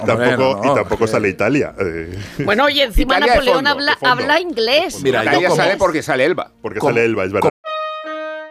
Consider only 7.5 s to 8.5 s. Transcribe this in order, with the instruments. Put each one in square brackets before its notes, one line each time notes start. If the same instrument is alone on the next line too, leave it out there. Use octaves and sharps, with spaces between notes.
[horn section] D#5
D#4